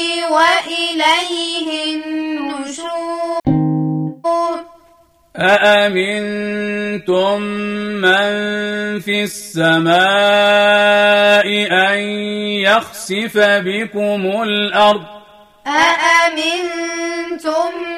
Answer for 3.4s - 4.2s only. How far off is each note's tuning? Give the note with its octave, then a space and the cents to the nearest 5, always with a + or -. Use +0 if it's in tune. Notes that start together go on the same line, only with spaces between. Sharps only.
D#3 +0 C4 +0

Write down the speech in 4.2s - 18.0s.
أأمنتم من في السماء أن يخسف بكم الأرض؟ أأمنتم